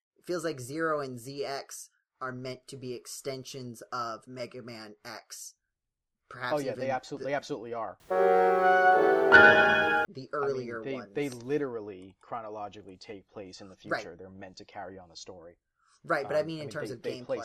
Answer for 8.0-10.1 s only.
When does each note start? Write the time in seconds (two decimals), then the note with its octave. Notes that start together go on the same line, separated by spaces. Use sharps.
8.11 F#3 G4 A#4
8.60 F#5
8.95 E2 G4 A4
9.32 D#3 G#5 F6 F#6 A6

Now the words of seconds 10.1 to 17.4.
the I mean, earlier they, ones. They literally chronologically take place in the Right. future. They're meant to carry on the story. right, but I Um, mean in terms they, of they play gameplay.